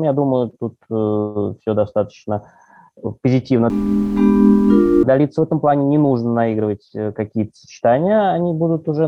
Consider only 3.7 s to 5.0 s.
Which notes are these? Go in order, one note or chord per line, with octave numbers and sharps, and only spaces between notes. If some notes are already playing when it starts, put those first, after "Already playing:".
Already playing: G#3 B3 D4 G4
G#3 B3 D4 G4
D4 F4 A#4